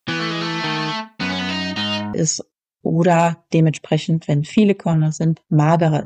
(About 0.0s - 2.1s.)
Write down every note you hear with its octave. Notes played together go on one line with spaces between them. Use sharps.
E3 B3
A3
G#3
A3
D#3
F#2 B3
C#4
B3
D#4
G#2 D#4